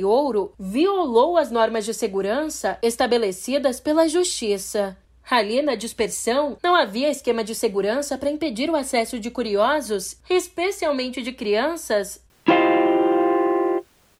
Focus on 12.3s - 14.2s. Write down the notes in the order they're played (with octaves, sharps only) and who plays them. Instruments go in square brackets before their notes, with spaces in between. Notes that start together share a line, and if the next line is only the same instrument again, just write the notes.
[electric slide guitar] E4 F4 G4 C5 D#5 F5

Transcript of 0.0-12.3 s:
Ouro violou as normas de segurança estabelecidas pela Justiça. Ali na dispersão, não havia esquema de segurança para impedir o acesso de curiosos, especialmente de crianças,